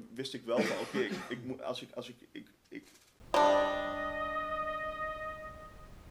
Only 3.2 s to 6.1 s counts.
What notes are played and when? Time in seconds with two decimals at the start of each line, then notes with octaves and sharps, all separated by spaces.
3.34 G3 D4 D#5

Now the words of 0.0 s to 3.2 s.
wist ik wel van oké, ik, ik, als ik, als ik, ik,